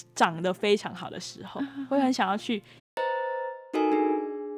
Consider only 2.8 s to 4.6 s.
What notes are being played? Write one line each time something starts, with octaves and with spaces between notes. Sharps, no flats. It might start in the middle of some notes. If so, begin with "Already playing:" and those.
B4 C5 D#5 A#5 A6
D#4 F#4 A4 A#4 D#5 G#5
D4 G#4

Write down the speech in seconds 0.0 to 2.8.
长得非常好的时候，会很想要去，